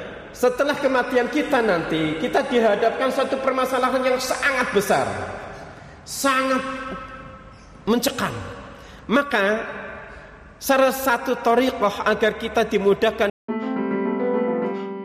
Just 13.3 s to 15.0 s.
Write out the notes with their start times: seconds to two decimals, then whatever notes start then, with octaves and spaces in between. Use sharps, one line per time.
13.48 A3
13.62 C4
13.76 G3
13.91 G3
14.05 A3
14.19 B3
14.33 A3
14.47 F3
14.62 G3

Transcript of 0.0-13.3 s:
setelah kematian kita nanti, kita dihadapkan satu permasalahan yang sangat besar. Sangat mencekam. Maka salah satu tariqah agar kita dimudahkan